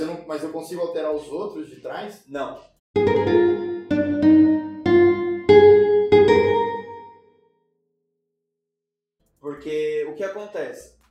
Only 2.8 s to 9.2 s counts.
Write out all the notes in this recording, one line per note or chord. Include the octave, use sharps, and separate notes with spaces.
G#4
A#4
G#4
F4
D4
D#4
F4
G#4
G#4
A#4